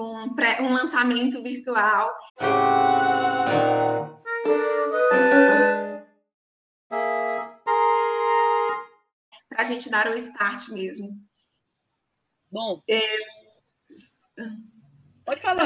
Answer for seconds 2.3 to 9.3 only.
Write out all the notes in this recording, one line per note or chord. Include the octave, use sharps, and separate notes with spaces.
A2 C#3 C4 G4 F#5
A#2 D#3
A#4
D4 A4
B4 D#5
G3 C4 F4 A5
C#4 G4
G#3 D4
A#3 G#4 E5
G#4 A#4 A#5 C6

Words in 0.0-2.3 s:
um, pré, um lançamento virtual,